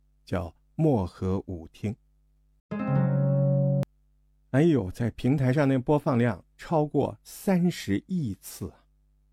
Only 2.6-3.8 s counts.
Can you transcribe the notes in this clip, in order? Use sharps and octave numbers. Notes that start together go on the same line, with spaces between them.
G#3
C4
C#3
F#3